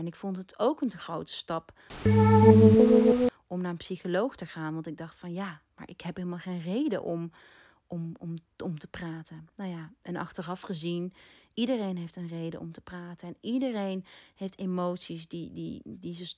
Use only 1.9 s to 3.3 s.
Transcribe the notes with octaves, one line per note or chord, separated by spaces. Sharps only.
G#2 A4
A3
B3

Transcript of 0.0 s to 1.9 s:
En ik vond het ook een te grote stap